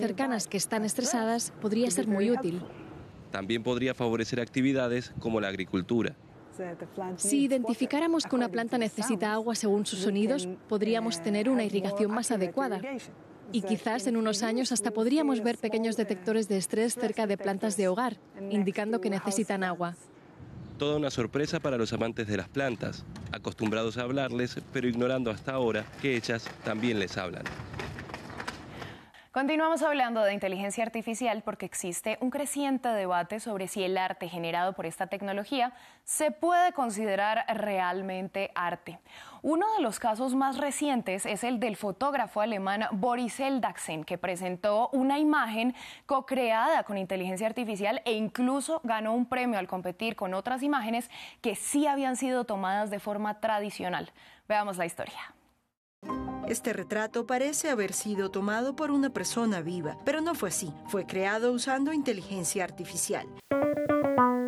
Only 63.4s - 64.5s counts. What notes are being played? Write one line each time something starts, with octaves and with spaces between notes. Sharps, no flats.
C#4
D4
D4
D4
C#4
B3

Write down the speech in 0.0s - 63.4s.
cercanas que están estresadas, podría ser muy útil. También podría favorecer actividades como la agricultura. Si identificáramos que una planta necesita agua según sus sonidos, podríamos tener una irrigación más adecuada. Y quizás en unos años hasta podríamos ver pequeños detectores de estrés cerca de plantas de hogar, indicando que necesitan agua. Toda una sorpresa para los amantes de las plantas, acostumbrados a hablarles, pero ignorando hasta ahora que ellas también les hablan. Continuamos hablando de inteligencia artificial porque existe un creciente debate sobre si el arte generado por esta tecnología se puede considerar realmente arte. Uno de los casos más recientes es el del fotógrafo alemán Boris Eldaxen, que presentó una imagen co-creada con inteligencia artificial e incluso ganó un premio al competir con otras imágenes que sí habían sido tomadas de forma tradicional. Veamos la historia. Este retrato parece haber sido tomado por una persona viva, pero no fue así. Fue creado usando inteligencia artificial.